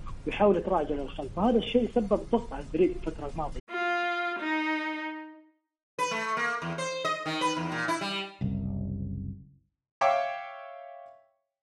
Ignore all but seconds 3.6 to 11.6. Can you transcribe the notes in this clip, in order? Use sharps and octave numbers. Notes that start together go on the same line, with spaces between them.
F4
D#4
B4
A3
A#3
E2
C5
D#5
D#3
B4
E2
A#2
E4
G3
F#1 C2
C#5 E5 F5 G5 C#6 D6